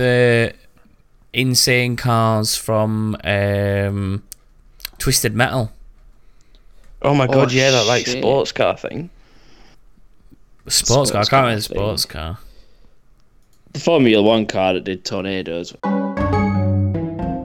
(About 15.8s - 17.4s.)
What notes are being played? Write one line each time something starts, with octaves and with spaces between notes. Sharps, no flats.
G3 C#4 B4
C#2 F#2 D3 D4 C#5
G2 G#4 C#7
F#3
E3 E4
D#3 F3 C4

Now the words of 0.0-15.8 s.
the insane cars from um, Twisted Metal? Oh my god, Oh, yeah, that like shit. sports car thing. Sports, car. I can't car remember sports car. The Formula One car that did tornadoes.